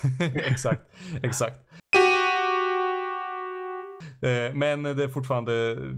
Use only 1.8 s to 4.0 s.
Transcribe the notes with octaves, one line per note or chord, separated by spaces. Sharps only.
F#4 G4 D#7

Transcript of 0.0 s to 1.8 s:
exakt. exakt.